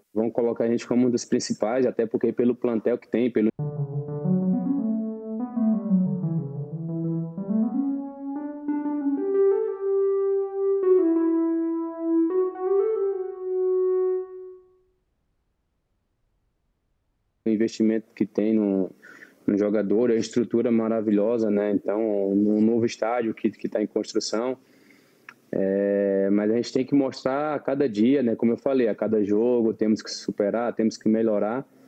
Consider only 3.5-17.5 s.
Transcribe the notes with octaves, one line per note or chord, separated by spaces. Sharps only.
D3
C#3
D3
D3
F#3
F#3
B3
C#4
A3
B3
A3
G3
F#3
D3
E3
C#3
D3
E3
E3
E3
G3
A3
B3
C#4
D4
D4
D4
C#4
G4
G4
A4
G4
F#4
E4
E4
F#4
F#4
G4
A4
G4
F#4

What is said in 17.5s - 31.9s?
investimento que tem no, no jogador, a estrutura maravilhosa, né? Então, um novo estádio que está em construção. É, mas a gente tem que mostrar a cada dia, né? Como eu falei, a cada jogo temos que superar, temos que melhorar